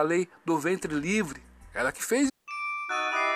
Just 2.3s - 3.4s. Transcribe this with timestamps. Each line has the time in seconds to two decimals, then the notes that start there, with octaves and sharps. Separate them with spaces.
2.48 D6 D7 E7
2.89 D#4 F#4 E6 F#6 A6 D#7
3.12 E4 G4 D#5 D#6 F#6 C7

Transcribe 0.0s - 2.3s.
lei do ventre livre ela que fez